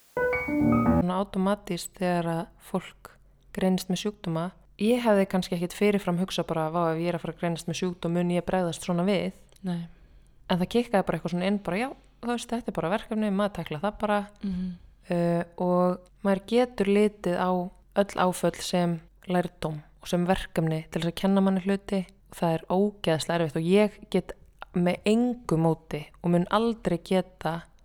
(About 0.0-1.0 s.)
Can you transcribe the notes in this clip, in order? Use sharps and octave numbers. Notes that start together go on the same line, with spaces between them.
B4
C#7
D4
D#1
D#6
E2